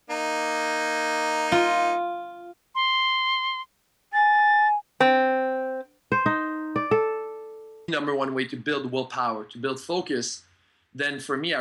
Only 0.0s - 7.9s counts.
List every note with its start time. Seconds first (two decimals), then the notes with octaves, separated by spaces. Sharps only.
0.10 A#3 D#4
1.52 F4
2.75 C6
4.13 G#5 A6
5.00 C4
6.12 C5
6.26 D#4
6.76 D5
6.91 A4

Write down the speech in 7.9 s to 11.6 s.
number one way to build willpower, to build focus, then for me, I